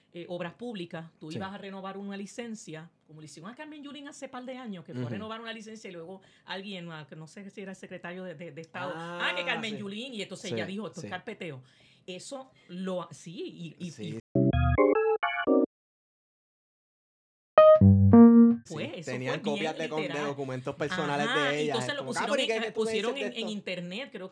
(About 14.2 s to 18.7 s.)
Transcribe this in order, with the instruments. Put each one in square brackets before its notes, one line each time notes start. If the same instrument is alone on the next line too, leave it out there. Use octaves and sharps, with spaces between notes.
[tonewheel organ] C3 G3 C#4 E4
D#2 B2 F5 D#6 G#6
D4 G4 G#4 C5 C6 C#6
A4 G#5 E6
F5 G#5 A5 C#6 D6 F#6
C4 C#4 D#4 F#4 A#4 D5
[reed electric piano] D#5
G2
A#3